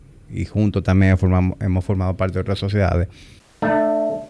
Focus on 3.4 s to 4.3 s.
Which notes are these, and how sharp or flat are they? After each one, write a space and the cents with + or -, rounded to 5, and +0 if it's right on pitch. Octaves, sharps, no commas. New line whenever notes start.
A3 +0 D4 +30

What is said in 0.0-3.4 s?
y juntos también he hemos formado parte de otras sociedades,